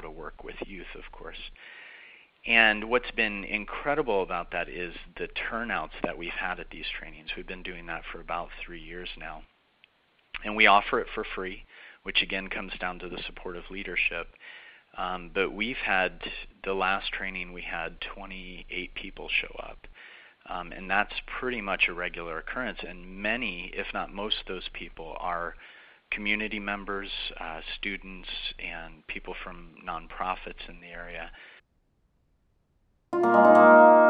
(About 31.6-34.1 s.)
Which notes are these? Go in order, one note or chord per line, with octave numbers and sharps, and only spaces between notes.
F4
A#3
G#3
D#4
A#3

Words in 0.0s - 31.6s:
to work with youth, of course. And what's been incredible about that is the turnouts that we've had at these trainings. We've been doing that for about three years now. And we offer it for free, which again comes down to the support of leadership. Um, but we've had the last training, we had 28 people show up. Um, and that's pretty much a regular occurrence. And many, if not most of those people, are community members, uh, students, and people from nonprofits in the area.